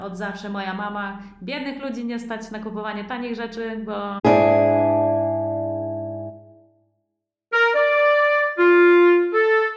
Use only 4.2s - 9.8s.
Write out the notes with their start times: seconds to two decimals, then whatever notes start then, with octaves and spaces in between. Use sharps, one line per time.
4.25 G#2 D4 E4 G#4
7.53 A#4
7.75 D5
8.59 F4
9.33 A4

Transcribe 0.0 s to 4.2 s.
od zawsze moja mama, biednych ludzi nie stać na kupowanie tanich rzeczy, bo